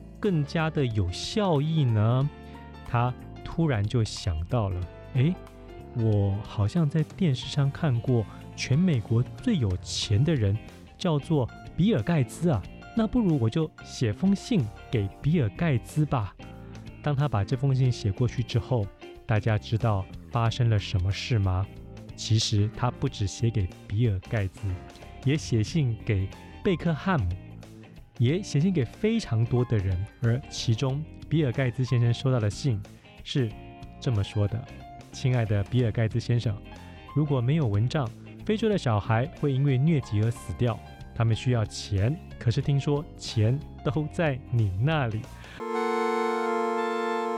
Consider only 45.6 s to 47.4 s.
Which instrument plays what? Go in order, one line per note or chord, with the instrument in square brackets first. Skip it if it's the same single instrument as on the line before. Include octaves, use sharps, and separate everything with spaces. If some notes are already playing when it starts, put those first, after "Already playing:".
Already playing: [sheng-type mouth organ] A#3 F4 A4
F#5
A5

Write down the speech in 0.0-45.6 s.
更加的有效益呢？他突然就想到了：诶，我好像在电视上看过，全美国最有钱的人叫做比尔盖茨啊。那不如我就写封信给比尔盖茨吧。当他把这封信写过去之后，大家知道发生了什么事吗？其实他不只写给比尔盖茨，也写信给贝克汉姆，也写信给非常多的人。而其中，比尔盖茨先生收到的信是这么说的：“亲爱的比尔盖茨先生，如果没有蚊帐，非洲的小孩会因为疟疾而死掉。”他们需要钱，可是听说钱都在你那里。